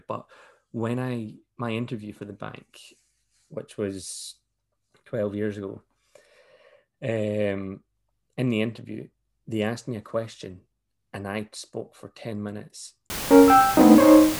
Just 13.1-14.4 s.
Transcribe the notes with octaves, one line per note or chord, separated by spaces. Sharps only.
C#4 A#4
G5 E6
A3 B3 C4 D4 D#4
D#4 C5 C#5